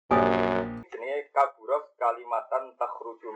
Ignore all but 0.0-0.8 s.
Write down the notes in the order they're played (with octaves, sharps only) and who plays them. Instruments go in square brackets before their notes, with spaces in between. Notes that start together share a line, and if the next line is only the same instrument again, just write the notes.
[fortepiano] A#1 G4 D5 [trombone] F#2 [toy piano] G#5 D#6